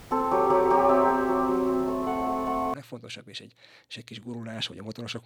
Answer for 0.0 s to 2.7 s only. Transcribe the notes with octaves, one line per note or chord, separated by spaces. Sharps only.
C4 A4
F#3 G4
F#3 G4
F#3 G4
C4 E5
C4
F#3
F#3
C4
A3
A3 F#5
A3
A3 F#5